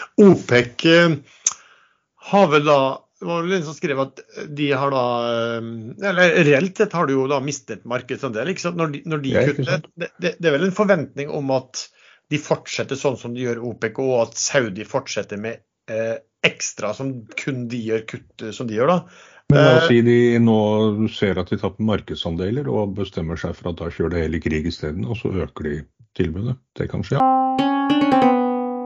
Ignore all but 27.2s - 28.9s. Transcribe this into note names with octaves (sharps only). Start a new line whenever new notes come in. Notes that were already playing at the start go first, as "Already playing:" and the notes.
Already playing: C4
C#4
D4
C#4
C4
B3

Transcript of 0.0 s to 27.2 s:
OPEC eh, har vel da det var vel en som skrev at de har da eh, Eller reelt sett har de jo da mistet markedsandel. Ikke sant? Når de, når de kutter. Det, det, det, er vel en forventning om at de fortsetter sånn som de gjør OPEC, og at Saudi fortsetter med eh, ekstra som kun de gjør kutt som de gjør, da. Men la oss eh, si de nå ser at de tapper markedsandeler og bestemmer seg for at da kjører de hele krig isteden, og så øker de tilbudet. Det kan skje.